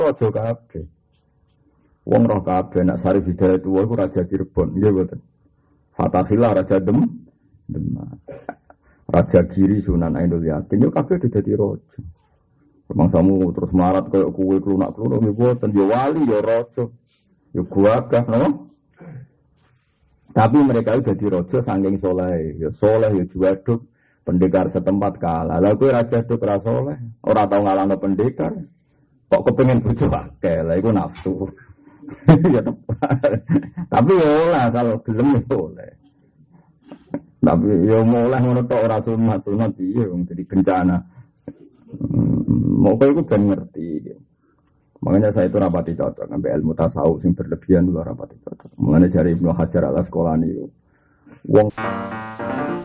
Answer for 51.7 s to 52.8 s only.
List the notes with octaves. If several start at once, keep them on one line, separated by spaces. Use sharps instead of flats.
A2
G2 A#2
A2
G2 A#2
C3
A#2 D3
F3